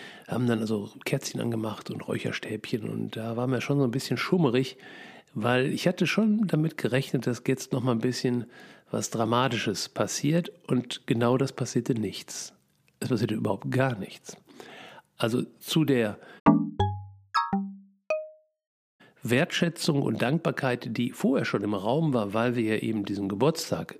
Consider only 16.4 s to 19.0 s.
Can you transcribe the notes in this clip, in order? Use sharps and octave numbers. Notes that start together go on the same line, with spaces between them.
E3 G#3 A#3 C#4 D4
G2 G#5
A#5 C#6 D#6 E6 G#6
G3
D#5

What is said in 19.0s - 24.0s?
Wertschätzung und Dankbarkeit, die vorher schon im Raum war, weil wir ja eben diesen Geburtstag